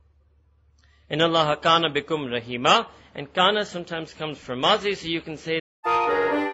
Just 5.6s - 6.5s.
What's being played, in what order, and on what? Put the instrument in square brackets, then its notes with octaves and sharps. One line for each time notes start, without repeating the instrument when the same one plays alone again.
[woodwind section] F4 A#4 F5 A5 D#6
C#2 F#2 C#3 D4 G#4 A#4
G2 D4